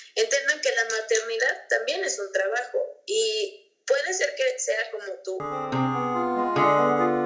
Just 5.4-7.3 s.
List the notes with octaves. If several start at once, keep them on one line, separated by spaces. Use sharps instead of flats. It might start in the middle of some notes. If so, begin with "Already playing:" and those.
Already playing: D3 G#4
C4
C3 G#4
B3
F4
G#3
D3 G#4
B3
F4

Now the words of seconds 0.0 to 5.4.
entiendan que la maternidad también es un trabajo y puede ser que sea como tu